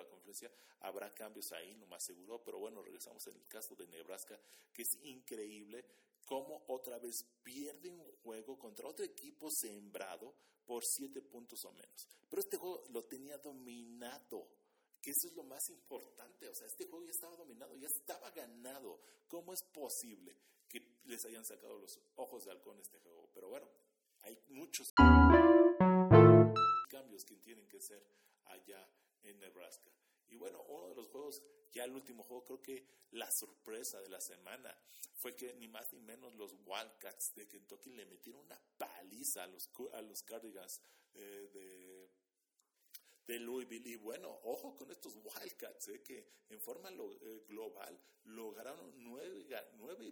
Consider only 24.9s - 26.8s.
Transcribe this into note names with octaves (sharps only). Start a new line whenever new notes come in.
D#2 B3 C#4 B5 F6
E4 F4 D5
F#3
A2 D#3 A3 F4 A4
E6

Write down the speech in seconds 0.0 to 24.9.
la conferencia. Habrá cambios ahí, no más seguro, pero bueno, regresamos en el caso de Nebraska, que es increíble cómo otra vez pierde un juego contra otro equipo sembrado por siete puntos o menos. Pero este juego lo tenía dominado, que eso es lo más importante. O sea, este juego ya estaba dominado, ya estaba ganado. ¿Cómo es posible que les hayan sacado los ojos de halcón este juego? Pero bueno, hay muchos